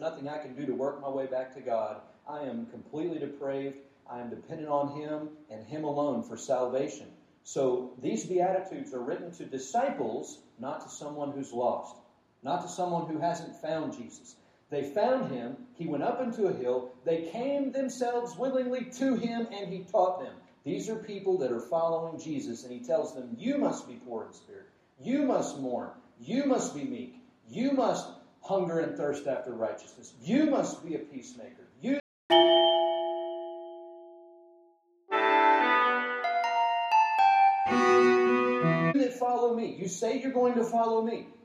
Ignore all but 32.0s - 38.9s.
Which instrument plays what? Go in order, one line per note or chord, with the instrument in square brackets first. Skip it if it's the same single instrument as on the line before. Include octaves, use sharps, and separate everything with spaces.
[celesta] F4 E5 G#5 F#7 G7
[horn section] A2 D4 G4 A4 E5 A5
B3
[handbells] F5
A#5
A5
G5
[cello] B3 F#4
B3
E3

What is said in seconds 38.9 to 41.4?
that follow me. You say you're going to follow me.